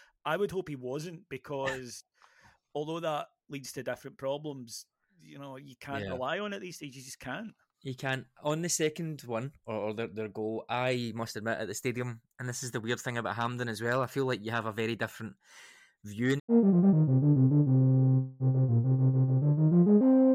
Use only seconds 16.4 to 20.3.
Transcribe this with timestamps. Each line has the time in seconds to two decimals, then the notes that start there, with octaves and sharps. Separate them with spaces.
16.48 A#3
16.63 G3
16.73 F3
16.83 G3
16.93 D#3
17.07 C3
17.22 D3
17.36 C3
17.51 D3
17.66 C3
18.40 C3
18.54 C3
18.68 A#2
18.84 C3
18.98 C3
19.13 C3
19.27 C3
19.42 D3
19.57 D#3
19.71 F3
19.86 G#3
20.01 C4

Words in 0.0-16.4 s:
I would hope he wasn't because although that leads to different problems, you know, you can't yeah. rely on it these days. You just can't. You can't. On the second one, or, or their, their goal, I must admit, at the stadium, and this is the weird thing about Hampden as well, I feel like you have a very different viewing